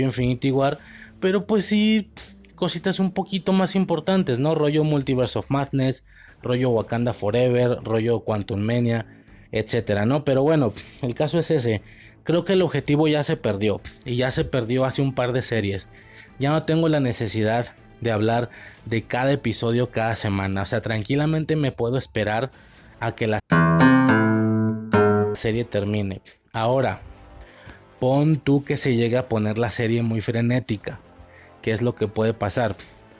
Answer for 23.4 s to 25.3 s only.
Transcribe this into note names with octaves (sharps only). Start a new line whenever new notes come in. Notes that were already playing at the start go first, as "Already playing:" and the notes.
E2
C3
A2
G#2